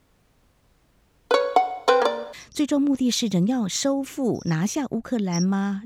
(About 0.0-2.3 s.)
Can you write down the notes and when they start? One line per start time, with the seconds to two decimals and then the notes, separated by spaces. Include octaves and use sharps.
1.31 B4 C#5
1.56 F#5
1.88 C4 B4
2.02 A#3 D5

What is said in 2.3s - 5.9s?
最终目的是能要收复拿下乌克兰吗？